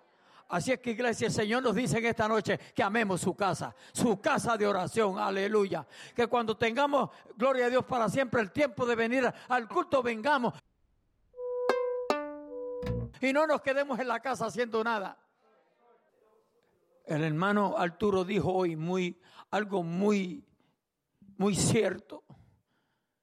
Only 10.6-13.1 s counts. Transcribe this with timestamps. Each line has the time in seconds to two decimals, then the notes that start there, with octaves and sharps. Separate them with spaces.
11.36 B4
11.69 C5
12.10 D4
12.50 B4
12.82 A#1 E2